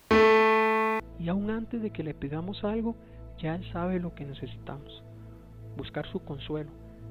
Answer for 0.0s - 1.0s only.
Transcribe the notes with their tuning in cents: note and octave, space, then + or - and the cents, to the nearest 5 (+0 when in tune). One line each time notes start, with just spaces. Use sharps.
A3 -5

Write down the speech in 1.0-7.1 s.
y aún antes de que le pidamos algo, ya Él sabe lo que necesitamos. Buscar su consuelo